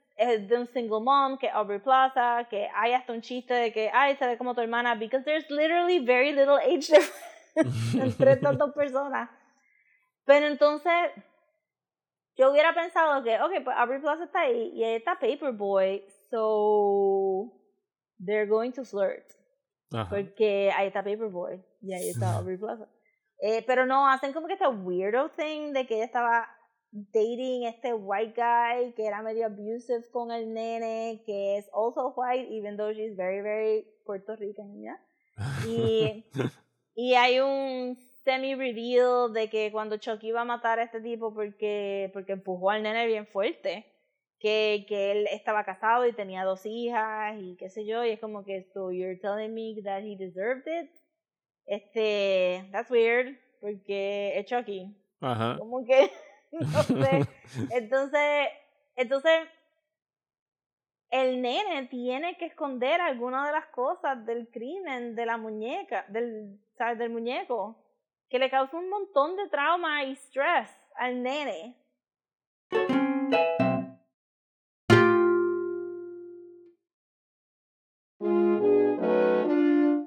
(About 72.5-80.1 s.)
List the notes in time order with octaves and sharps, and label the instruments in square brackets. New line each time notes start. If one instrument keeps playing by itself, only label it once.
[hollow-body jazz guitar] F#4 A4 C#5
C4 C#4
B4 E5 G#5
B1 C4 E5
[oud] F4 G4
[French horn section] G#3 F4
B2 D4 G#4
F#3 A3 C#4 D#4 B4
D4 F4